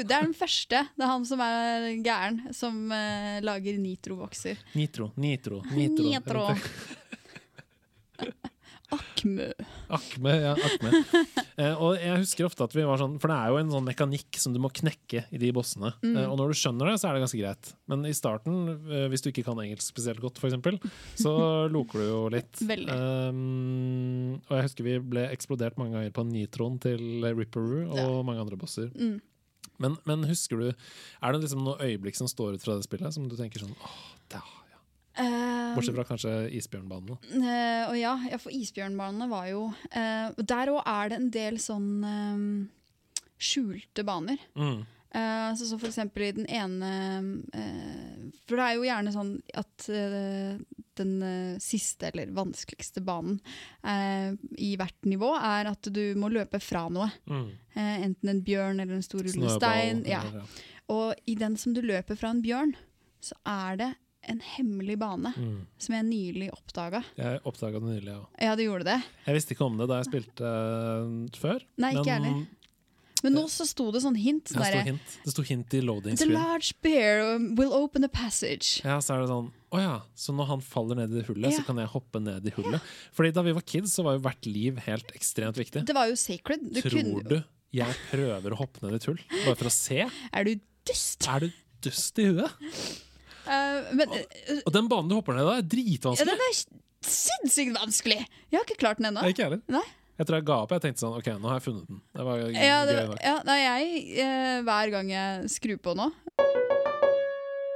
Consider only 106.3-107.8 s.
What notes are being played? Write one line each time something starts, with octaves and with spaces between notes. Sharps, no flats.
C#5
B4
C#5
D5
C#5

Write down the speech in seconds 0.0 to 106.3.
Det er den første. Det er han som er gæren, som uh, lager nitrobokser. Nitro, nitro, nitro. Nitro. Akmø. Akme, ja. Akme. Eh, og jeg husker ofte at vi var sånn For det er jo en sånn mekanikk som du må knekke i de bossene. Mm. Eh, og når du skjønner det, så er det ganske greit. Men i starten, eh, hvis du ikke kan engelsk spesielt godt, f.eks., så loker du jo litt. Um, og jeg husker vi ble eksplodert mange ganger på nitroen til Ripperoo og Ja. mange andre bosser. Mm. Men, men husker du Er det liksom noe øyeblikk som står ut fra det spillet, som du tenker sånn åh, da, Eh, Bortsett fra kanskje isbjørnbanene. Uh, og ja, for isbjørnbanene var jo uh, Der òg er det en del sånn eh, skjulte baner. Mm. Så, så for eksempel i den ene For det er jo gjerne sånn at den siste eller vanskeligste banen i hvert nivå er at du må løpe fra noe. Mm. Enten en bjørn eller en stor rullestein. Ja. ja. Og i den som du løper fra en bjørn, så er det en hemmelig bane Mm. som jeg nylig oppdaga. Jeg oppdaga det nylig, ja. Ja, du gjorde det? Jeg visste ikke om det da jeg spilte uh, før. Nei, ikke men... Men nå så sto det sånn hint. det Sånn sto hint, det sto hint i loading The large bear will open a passage. Ja, så er det sånn Å ja, så når han faller ned i hullet, Ja. så kan jeg hoppe ned i hullet. Fordi da vi var kids, så var jo hvert liv helt ekstremt viktig. Det var jo sacred. Du Tror kunne, du jeg prøver å hoppe ned i et hull bare for å se? Er du dust? Er du dust i huet? Eh, men eh, Og den banen du hopper ned da, er ja, den er sinnssykt vanskelig! Jeg har ikke klart den ennå. Ikke heller. Nei. Jeg tror jeg ga opp. Jeg tenkte sånn OK, nå har jeg funnet den. Det var gøy Ja, det, ja, nei, jeg, eh, hver gang jeg skrur på nå,